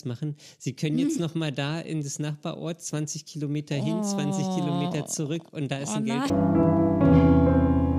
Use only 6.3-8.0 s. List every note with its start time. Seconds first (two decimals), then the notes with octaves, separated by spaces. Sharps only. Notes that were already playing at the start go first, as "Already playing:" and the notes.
Already playing: G2 E3 C#4
6.55 G2 E3 E4
7.01 E2 C3 E3 C#4
7.46 C4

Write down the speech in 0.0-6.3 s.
machen. Sie können Hm. jetzt noch mal da in das Nachbarort 20 Kilometer hin, 20 Kilometer zurück und da ist Oh ein nein.